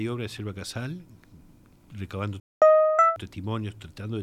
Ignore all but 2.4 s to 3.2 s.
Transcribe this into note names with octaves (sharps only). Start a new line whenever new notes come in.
D#5
E5